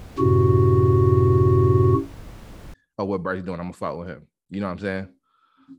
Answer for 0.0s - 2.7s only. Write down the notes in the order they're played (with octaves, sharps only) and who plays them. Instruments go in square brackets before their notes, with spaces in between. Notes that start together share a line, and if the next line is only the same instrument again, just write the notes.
[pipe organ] F#2 A2 C3 F#4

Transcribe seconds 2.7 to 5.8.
oh, what Bryce doing? I'm gonna follow him. You know what I'm saying?